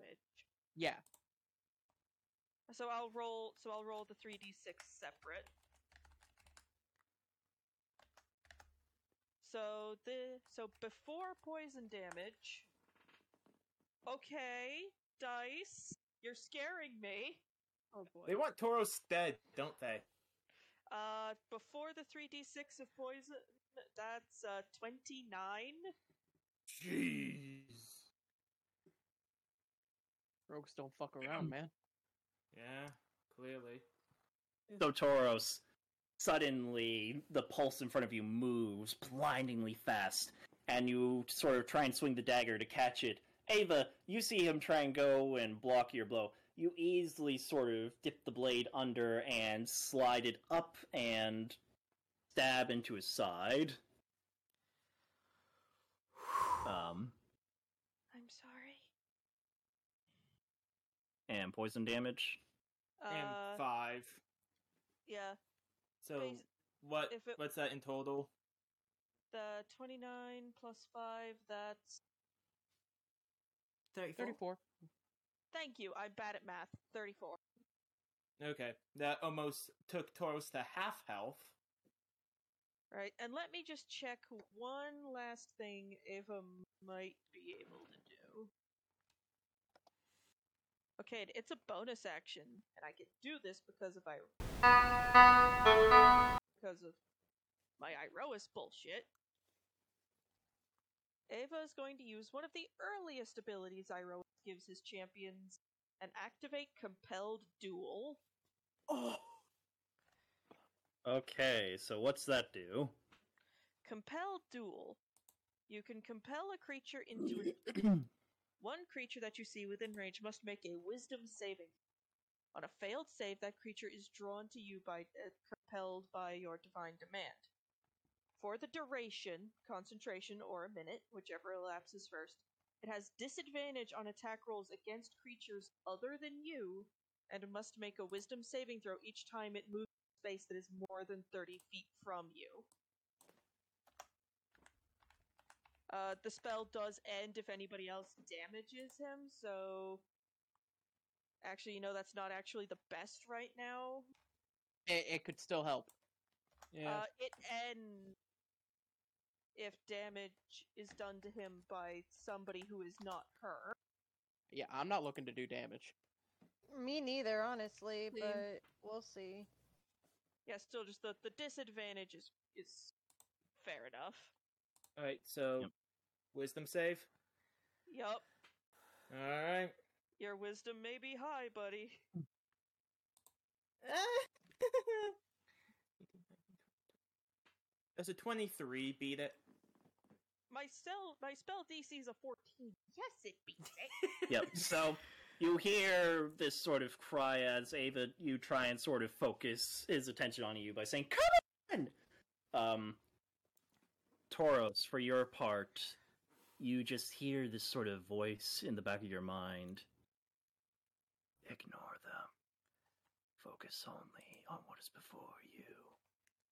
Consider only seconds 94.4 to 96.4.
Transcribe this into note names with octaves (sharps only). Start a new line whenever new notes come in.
B3
B3
A3
B3